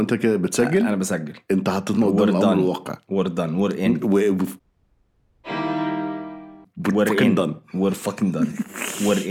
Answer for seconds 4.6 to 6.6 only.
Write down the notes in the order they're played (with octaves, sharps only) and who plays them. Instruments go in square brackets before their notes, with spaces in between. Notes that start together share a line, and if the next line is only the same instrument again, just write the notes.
[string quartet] D#3 G3 A#3 E4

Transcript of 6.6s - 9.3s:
we're fucking in. done. we're fucking done. We're